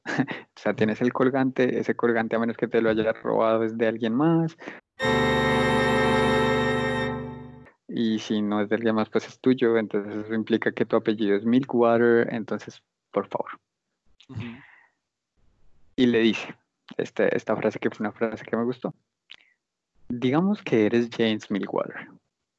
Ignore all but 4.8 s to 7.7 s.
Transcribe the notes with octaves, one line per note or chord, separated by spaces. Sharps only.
D2 B2 G4 A4 C5 A#6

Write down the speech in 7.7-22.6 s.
y si no es de alguien más, pues es tuyo, entonces eso implica que tu apellido es Milkwater, entonces, por favor. Y le dice este, esta frase que fue una frase que me gustó. Digamos que eres James Milkwater.